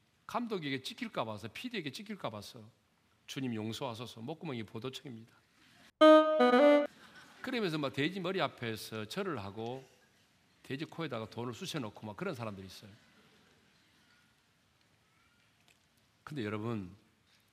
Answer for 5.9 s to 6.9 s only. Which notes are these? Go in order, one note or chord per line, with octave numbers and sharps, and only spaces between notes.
D#4
B3
B3
D4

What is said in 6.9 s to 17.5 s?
그러면서 막 돼지 머리 앞에서 절을 하고 돼지 코에다가 돈을 쑤셔놓고 막 그런 사람들이 있어요. 근데 여러분